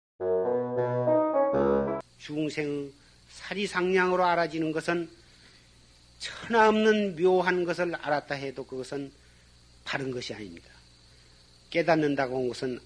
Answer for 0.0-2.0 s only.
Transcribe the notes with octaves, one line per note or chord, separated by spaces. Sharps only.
F#2
B2
B2
D#4
C#4
C#2
E4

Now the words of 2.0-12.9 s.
중생 사리상량으로 알아지는 것은 천하 없는 묘한 것을 알았다 해도 그것은 바른 것이 아닙니다. 깨닫는다고 한 것은